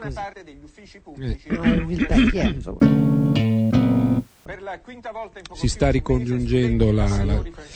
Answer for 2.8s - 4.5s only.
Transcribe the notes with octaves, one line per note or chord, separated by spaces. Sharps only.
F1 D3 A3 C#4
A2
F#1 A#2 B3 C4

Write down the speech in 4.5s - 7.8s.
per la quinta volta in poco Si sta ricongiungendo la, la-